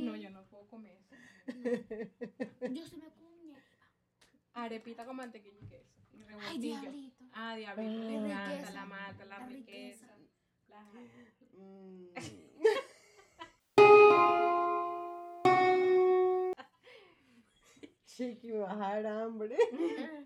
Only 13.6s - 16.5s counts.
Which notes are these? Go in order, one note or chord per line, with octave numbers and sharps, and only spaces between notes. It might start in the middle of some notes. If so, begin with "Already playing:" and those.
G#4
F4
F#4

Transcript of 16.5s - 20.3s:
Chiqui, dar hambre.